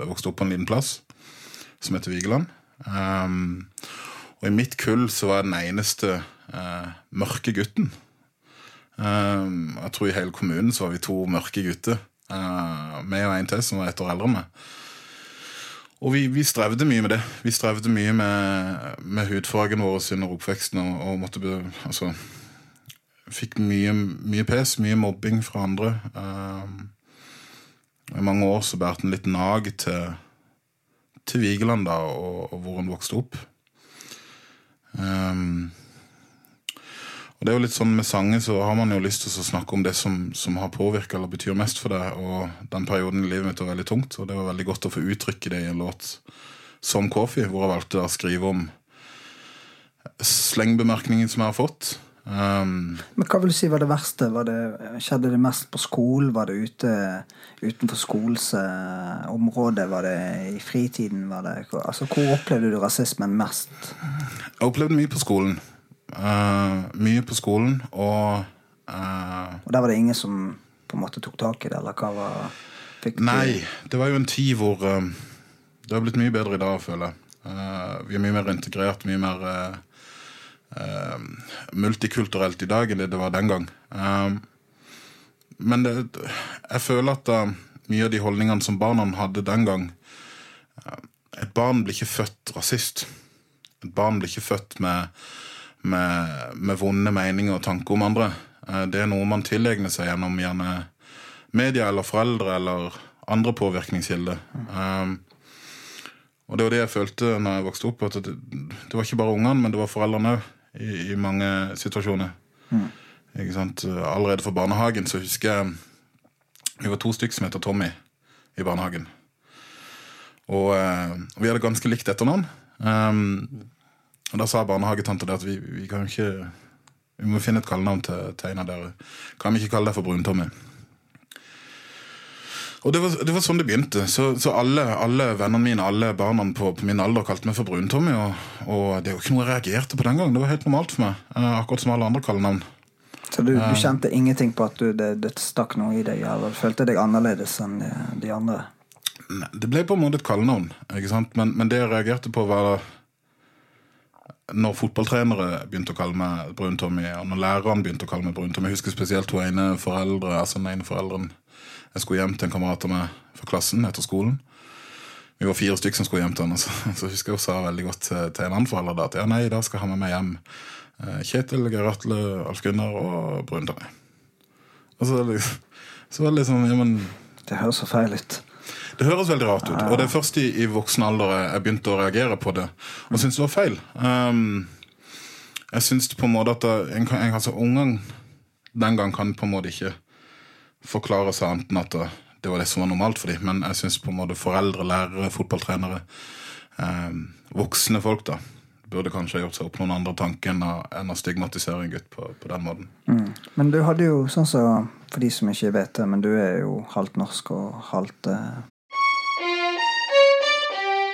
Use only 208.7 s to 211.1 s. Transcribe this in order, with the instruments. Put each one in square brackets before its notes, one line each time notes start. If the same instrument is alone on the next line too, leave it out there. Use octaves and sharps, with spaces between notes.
[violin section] C#6
F4
A#5
C#5
D5
G4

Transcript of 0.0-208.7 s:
Jeg vokste opp på en liten plass som heter Vigeland. Um, og i mitt kull så var jeg den eneste eh, mørke gutten. Um, jeg tror i hele kommunen så var vi to mørke gutter. Uh, meg og en til som var ett år eldre enn meg. Og vi, vi strevde mye med det. Vi strevde mye med, med hudfargen vår under oppveksten. Og, og måtte altså, Fikk mye, mye pes, mye mobbing fra andre. Uh, I mange år så bærte han litt nag til, til Vigeland da, og, og hvor han vokste opp. Um, og det er jo litt sånn Med sanger så har man jo lyst til å snakke om det som, som har påvirka eller betyr mest for deg. Og den perioden i livet mitt var veldig tungt, og det var veldig godt å få uttrykke det i en låt som Coffee, hvor jeg valgte å skrive om slengbemerkningen som jeg har fått. Um, Men hva vil du si var det verste? Var det, skjedde det mest på skolen? Var det ute utenfor skolens eh, område? Var det i fritiden? Var det, altså, hvor opplevde du rasismen mest? jeg opplevde mye på skolen. Uh, mye på skolen, og uh, Og der var det ingen som på en måte tok tak i det? Eller hva var fikk Nei, det var jo en tid hvor uh, Det har blitt mye bedre i dag, føler jeg. Vi er mye mer integrert, mye mer multikulturelt i dag enn det det var den gang. Men det, jeg føler at mye av de holdningene som barna hadde den gang Et barn blir ikke født rasist. Et barn blir ikke født med, med, med vonde meninger og tanker om andre. Uh, det er noe man tilegner seg gjennom gjerne media eller foreldre eller andre påvirkningskilder. Um, og det var det jeg følte når jeg vokste opp, at det, det var ikke bare ungene, men det var foreldrene òg, i, i mange situasjoner. Sant? Allerede fra barnehagen så husker jeg Vi var to stykker som heter Tommy i barnehagen. Og eh, vi hadde ganske likt etternavn. Um, og da sa barnehagetanta at vi, vi kan ikke Vi må finne et kallenavn til, til en av dere. Kan vi ikke kalle deg for Brun-Tommy? Og det var, det var sånn det begynte. Så, så alle, alle vennene mine, alle barna på, på min alder kalte meg for Brun-Tommy. Og, og det jo ikke noe jeg reagerte på den gangen. Det var helt normalt for meg. Eh, akkurat som alle andre kallenavn. Så du, du kjente ingenting på at du, det, det stakk noe i deg? Eller følte deg annerledes enn de, de andre? Nei, Det ble på en måte et kallenavn? Men, men det jeg reagerte på, var når fotballtrenere begynte å kalle meg Brun-Tommy, og når lærerne begynte å kalle meg Brun-Tommy. Jeg husker spesielt hun ene foreldre, altså den ene forelderen Jeg skulle hjem til en kamerat av meg fra klassen etter skolen. Vi var fire stykker som skulle hjem til han, så, så husker jeg hun sa veldig godt til, til en annen forelder da, at ja, nei, da skal jeg ha med meg hjem eh, Kjetil, Geir Atle, Alf Gunnar og Brun-Tommy. Og så, liksom- så var det sånn Ja, men Det høres så feil ut. Det høres veldig rart ut. Og det er først i, i voksen alder jeg- begynte å reagere på det. Og syntes det var feil. Um, jeg syns på en måte at en, en, altså, ungene den gang kan på en måte ikke forklare seg annet enn at det var det som var normalt for dem. Men jeg syns på en måte foreldre, lærere, fotballtrenere, um, voksne folk da, burde kanskje ha gjort seg opp noen andre tanker enn å, stigmatisere en gutt på, på den måten. Men du hadde jo, sånn så, for de som ikke vet det, men du er jo halvt norsk og halvt eh,